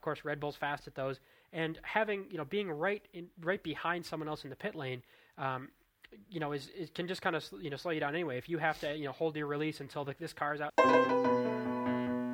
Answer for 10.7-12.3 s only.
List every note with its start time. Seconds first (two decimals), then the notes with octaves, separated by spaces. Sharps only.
10.78 C5
10.83 C3
10.89 B4
10.93 C5
11.04 C3
11.09 B4
11.24 B2 B4
11.45 A3
11.65 B2
11.86 B2
12.07 B2